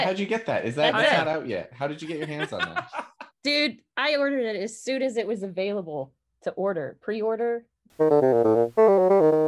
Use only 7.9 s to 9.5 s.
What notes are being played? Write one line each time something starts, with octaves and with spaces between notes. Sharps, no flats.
D#3
D3
C3
A#2
A2
A#2
A3
G3
F#3
G3
D#3
D#3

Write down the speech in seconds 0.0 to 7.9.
How'd you get that? Is that not out yet? How did you get your hands on that? Dude, I ordered it as soon as it was available to order, pre-order